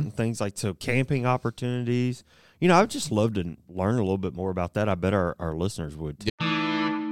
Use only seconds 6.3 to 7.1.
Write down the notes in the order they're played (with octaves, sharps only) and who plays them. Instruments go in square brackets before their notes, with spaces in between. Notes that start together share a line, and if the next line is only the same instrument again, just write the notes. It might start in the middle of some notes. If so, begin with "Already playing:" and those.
[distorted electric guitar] E3 [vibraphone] A3 D#4 [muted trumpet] D4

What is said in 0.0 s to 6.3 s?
and things like so camping opportunities. You know, I would just love to learn a little bit more about that. I bet our, our listeners would too.